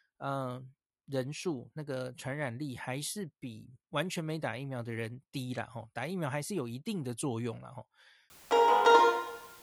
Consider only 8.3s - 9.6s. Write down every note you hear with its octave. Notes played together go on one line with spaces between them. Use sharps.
C#3 A#4
G#3 B3
C#3 A#4
F4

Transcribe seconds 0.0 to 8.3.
呃，人数那个传染力还是比完全没打疫苗的人低了哦。打疫苗还是有一定的作用了哦。